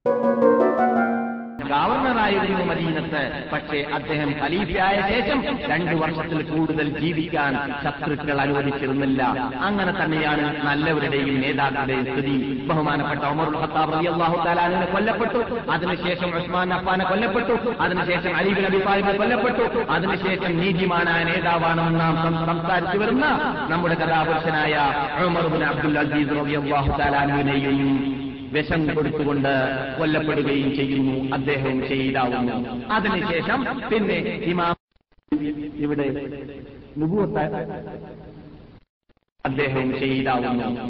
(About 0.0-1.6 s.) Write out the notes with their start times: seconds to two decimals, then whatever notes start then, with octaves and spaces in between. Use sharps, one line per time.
0.05 A#3 B4 C#5
0.23 A#3 B4 C#5
0.42 D4 A#4 C5
0.60 F#4 D5 E5
0.78 A#3 E5 F#5
0.96 A#3 F5 G5